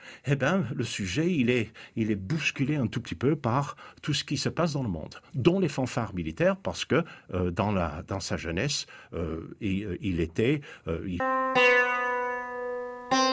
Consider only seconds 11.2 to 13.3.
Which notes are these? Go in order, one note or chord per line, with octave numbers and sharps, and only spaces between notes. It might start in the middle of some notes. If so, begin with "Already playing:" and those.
Already playing: C4
B3
C4